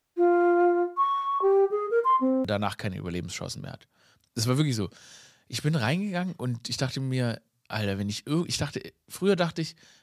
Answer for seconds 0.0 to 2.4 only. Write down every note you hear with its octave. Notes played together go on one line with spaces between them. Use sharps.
F4
C#6
G4
G#4
A#4
C6
C4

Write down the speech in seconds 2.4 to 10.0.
danach keine Überlebenschancen mehr hat. Das war wirklich so. Ich bin reingegangen und ich dachte mir, Alter, wenn ich ich dachte, früher dachte ich,